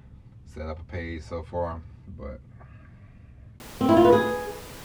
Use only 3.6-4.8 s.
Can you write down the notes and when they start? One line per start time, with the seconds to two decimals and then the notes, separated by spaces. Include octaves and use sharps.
3.81 C4
3.89 E4
3.97 F4
4.05 B4
4.13 G#4